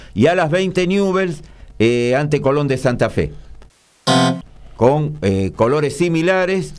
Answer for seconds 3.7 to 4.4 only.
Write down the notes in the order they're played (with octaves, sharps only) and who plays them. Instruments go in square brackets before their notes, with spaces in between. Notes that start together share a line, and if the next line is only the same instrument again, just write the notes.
[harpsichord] C3 F3 B3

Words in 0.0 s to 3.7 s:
y a las 20 Newells eh, ante Colón de Santa Fe,